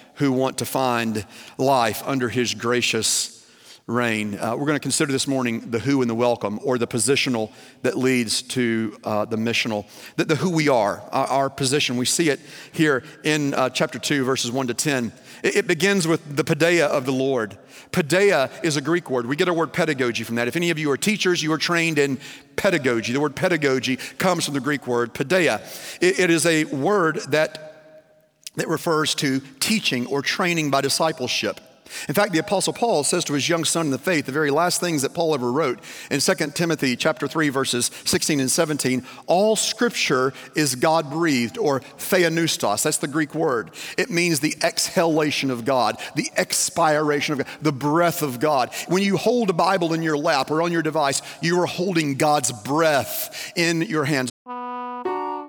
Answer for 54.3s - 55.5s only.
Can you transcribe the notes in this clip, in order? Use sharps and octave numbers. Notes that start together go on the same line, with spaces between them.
B3
D4 F#4 A#5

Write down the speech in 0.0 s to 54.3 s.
who want to find life under His gracious reign. Uh, we're going to consider this morning the who and the welcome, or the positional that leads to uh, the missional. The, the, who we are, our, our, position. We see it here in uh, chapter 2, verses 1 to 10. It, it begins with the paideia of the Lord. Paideia is a Greek word. We get our word pedagogy from that. If any of you are teachers, you are trained in pedagogy. The word pedagogy comes from the Greek word paideia. it, it is a word that that refers to teaching or training by discipleship. In fact, the apostle Paul says to his young son in the faith, the very last things that Paul ever wrote in 2 Timothy chapter 3 verses 16 and 17, all scripture is God breathed or theopneustos. That's the Greek word. It means the exhalation of God, the expiration of God, the breath of God. When you hold a Bible in your lap or on your device, you are holding God's breath in your hands.